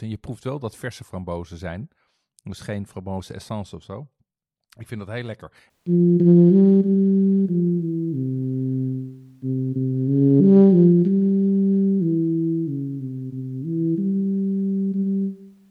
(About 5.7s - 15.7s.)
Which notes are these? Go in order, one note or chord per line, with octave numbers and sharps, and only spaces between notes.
F3
F3
G3
G3
F3
E3
C3
C3
C3
C#3
G3
F3
G3
E3
C#3
C3
C3
E3
G3
G3